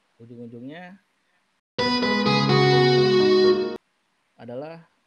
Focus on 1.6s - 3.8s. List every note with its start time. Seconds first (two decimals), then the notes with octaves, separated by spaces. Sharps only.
1.79 B3 B4
2.03 G#3 B4
2.26 C#3 G#4
2.49 C#3 F#4
2.73 B3
2.97 G#3
3.20 D#4
3.44 A#3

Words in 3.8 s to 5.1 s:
adalah